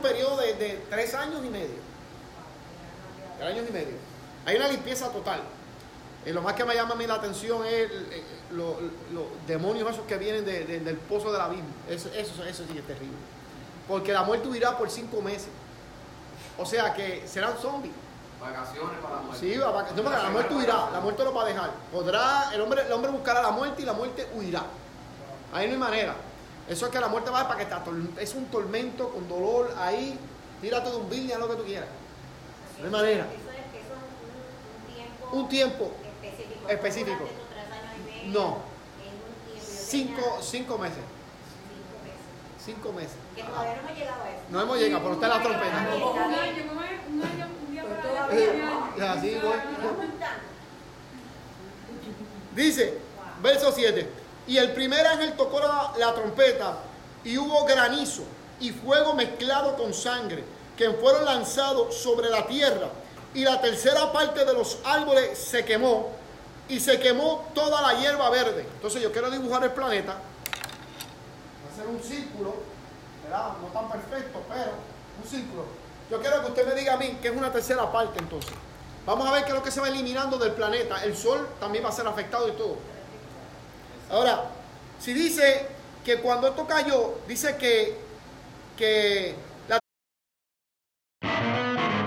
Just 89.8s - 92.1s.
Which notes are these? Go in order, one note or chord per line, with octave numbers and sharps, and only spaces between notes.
F#2 A#2 D4 D#4 E5
A#2 A#3
B3
E3 A3 F4
G#2 D3 D#3 G#3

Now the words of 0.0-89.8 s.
un periodo de, de tres años y medio. Tres años y medio. Hay una limpieza total. Y lo más que me llama a mí la atención es lo- los demonios esos que vienen de- de- del pozo de la Biblia. Eso, eso, eso sí es terrible. Porque la muerte huirá por cinco meses. O sea que serán zombies. Vacaciones para la muerte. Sí, va, va- no, la muerte huirá, la muerte lo va a dejar. Podrá, el hombre, el hombre buscará la muerte y la muerte huirá. Ahí no hay manera. Eso es que la muerte va para que te ator- es un tormento con dolor ahí. Tírate de un haz lo que tú quieras. No hay manera. Eso es que eso es un, un tiempo Un tiempo, específico. específico. Durante tus tres años y medio, No. Es un tiempo. Cinco, tenía cinco meses. Cinco meses. Que todavía no hemos llegado a eso. No hemos llegado, pero está en la trompeta. Un año, un año, un día para allá, así, voy. Dice, verso 7. Y el primer ángel tocó la, la trompeta y hubo granizo y fuego mezclado con sangre que fueron lanzados sobre la tierra. Y la tercera parte de los árboles se quemó y se quemó toda la hierba verde. Entonces yo quiero dibujar el planeta. Hacer un círculo, ¿verdad? No tan perfecto, pero un círculo. Yo quiero que usted me diga a mí que es una tercera parte entonces. Vamos a ver qué es lo que se va eliminando del planeta. El sol también va a ser afectado y todo. Ahora, si dice que cuando esto cayó, dice que, que la